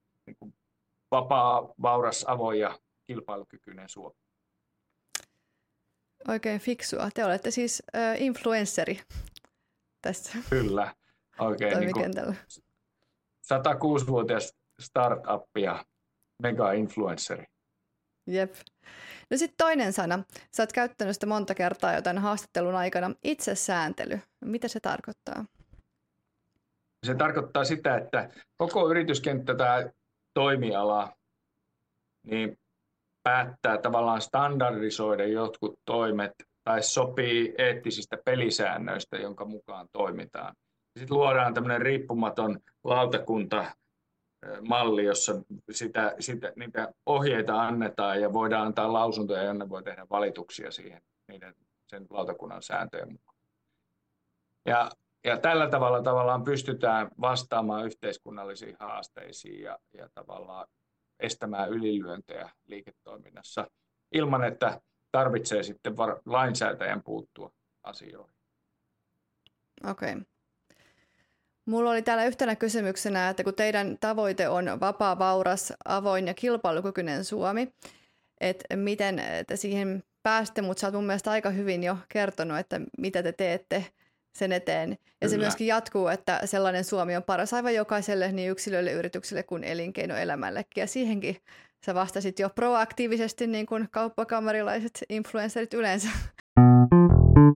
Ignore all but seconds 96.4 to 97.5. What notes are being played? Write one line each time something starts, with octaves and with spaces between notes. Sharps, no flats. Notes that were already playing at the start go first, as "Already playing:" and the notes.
B2
F3
E1
D3